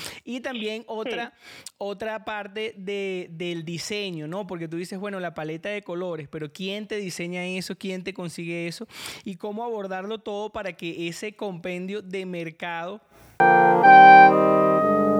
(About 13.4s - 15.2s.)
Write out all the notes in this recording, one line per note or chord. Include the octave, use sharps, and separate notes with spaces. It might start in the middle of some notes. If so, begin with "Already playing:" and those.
Already playing: D3 F3 A#3 D4 G5
D#3 G3 C4 G5
D#5
G2 D3 G#3